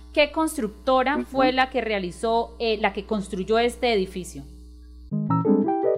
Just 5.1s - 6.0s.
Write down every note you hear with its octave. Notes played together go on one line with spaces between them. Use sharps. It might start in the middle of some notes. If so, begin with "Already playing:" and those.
D#3 G#3
A#2 E3 C#4 A#5 E6
G3 G#3 C4 D4 G#4 A4
E4 G4 G5
G4 A4 B4 D5 D#5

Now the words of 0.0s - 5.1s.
¿Qué constructora fue la que realizó, eh, la que construyó este edificio?